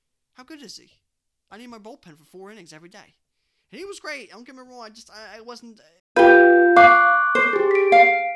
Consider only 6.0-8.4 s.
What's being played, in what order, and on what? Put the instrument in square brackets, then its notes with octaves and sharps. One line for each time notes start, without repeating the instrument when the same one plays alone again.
[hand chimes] F4 F5 G6 [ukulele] G4 B4
[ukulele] F5 [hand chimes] C#6 D6 F#6
[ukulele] C5
[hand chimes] G4 G#4
B6 D7
[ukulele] F5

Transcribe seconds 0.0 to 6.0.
How good is he? I need my bullpen for four innings every day. He was great. Don't get me wrong. I just I, I wasn't uh,